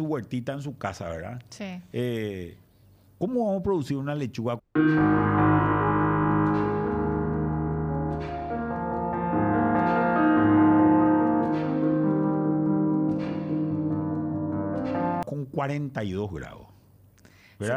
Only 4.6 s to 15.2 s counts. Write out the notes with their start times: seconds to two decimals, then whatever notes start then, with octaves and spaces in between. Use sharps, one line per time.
4.75 D#3
4.97 G#1
5.17 G#2
5.38 G#1
5.59 D#3
5.80 G#3
6.00 D#3
6.22 G#2
6.42 G#3
6.63 D#3
6.84 D#2
7.04 D#3
7.25 D#2
7.47 G#3
7.68 D#3
7.88 C#4
8.08 F4
8.29 F4
8.50 A#3
8.70 F3
8.92 F3
9.13 F3
9.33 G#2
9.54 A#3
9.75 F3
9.96 A#3
10.16 D#4
10.37 G#2
10.57 F3
10.79 F3
11.00 D#4
11.20 A#3
11.40 D#3
11.61 C4
11.82 D#3
12.03 G3
12.24 G3
12.45 D#3
12.66 G3
12.87 C4
13.08 G2
13.27 D#3
13.49 D#3
13.70 G2
13.90 G2
14.11 A#3
14.32 G2
14.52 G2
14.73 C4
14.95 F3